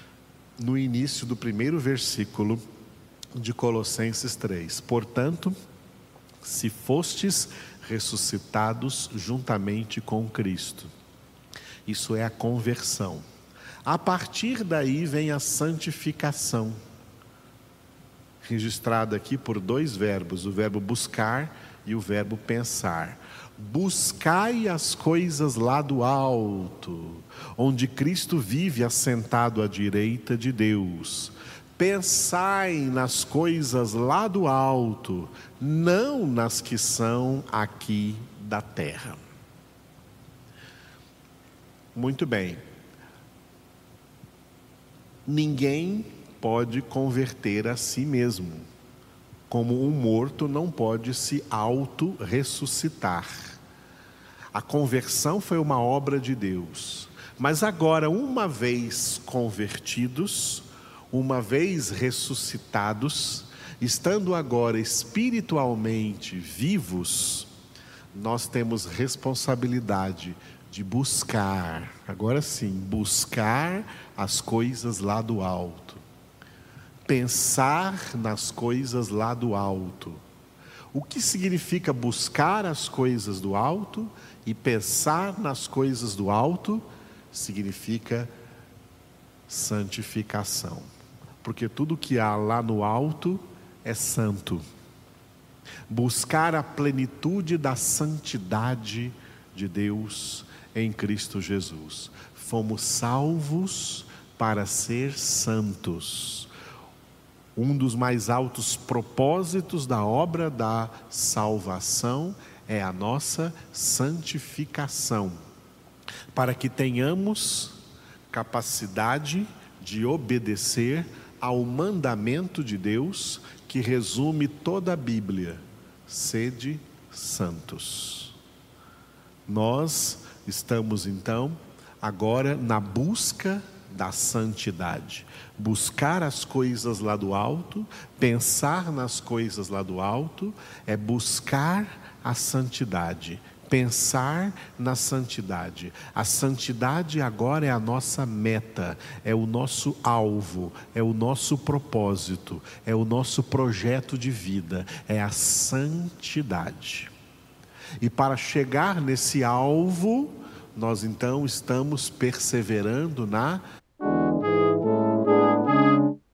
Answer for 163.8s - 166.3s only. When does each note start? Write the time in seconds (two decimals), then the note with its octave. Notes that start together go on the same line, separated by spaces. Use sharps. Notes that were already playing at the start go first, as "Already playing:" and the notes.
164.00 E2 D3 G#3 D4 F#4
164.42 G#2 E3 G#3 G#4
164.83 A2 G#3 C#4 E4 A4
165.25 A2 G#3 B3 D4 G#4
165.66 C#3 G#3 D4 G#4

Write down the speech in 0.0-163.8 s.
no início do primeiro versículo de Colossenses 3. Portanto, se fostes ressuscitados juntamente com Cristo. Isso é a conversão. A partir daí vem a santificação, registrada aqui por dois verbos, o verbo buscar e o verbo pensar. Buscai as coisas lá do alto, onde Cristo vive assentado à direita de Deus. Pensai nas coisas lá do alto, não nas que são aqui da terra. Muito bem. Ninguém pode converter a si mesmo, como um morto não pode se auto-ressuscitar. A conversão foi uma obra de Deus. Mas agora, uma vez convertidos, uma vez ressuscitados, estando agora espiritualmente vivos, nós temos responsabilidade de buscar, agora sim, buscar as coisas lá do alto, pensar nas coisas lá do alto. O que significa buscar as coisas do alto e pensar nas coisas do alto? Significa santificação, porque tudo que há lá no alto é santo. Buscar a plenitude da santidade de Deus em Cristo Jesus. Fomos salvos para ser santos. Um dos mais altos propósitos da obra da salvação é a nossa santificação, para que tenhamos capacidade de obedecer ao mandamento de Deus que resume toda a Bíblia: sede santos. Nós estamos então agora na busca da santidade. Buscar as coisas lá do alto, pensar nas coisas lá do alto, é buscar a santidade, pensar na santidade. A santidade agora é a nossa meta, é o nosso alvo, é o nosso propósito, é o nosso projeto de vida, é a santidade. E para chegar nesse alvo, nós então estamos perseverando na